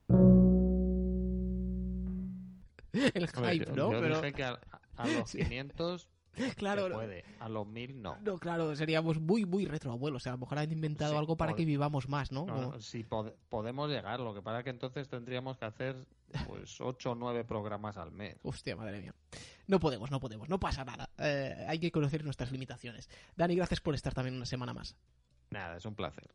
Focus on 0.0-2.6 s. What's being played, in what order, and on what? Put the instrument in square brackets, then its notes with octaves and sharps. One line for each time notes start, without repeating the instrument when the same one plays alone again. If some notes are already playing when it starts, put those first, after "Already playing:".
[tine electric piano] B1 F#3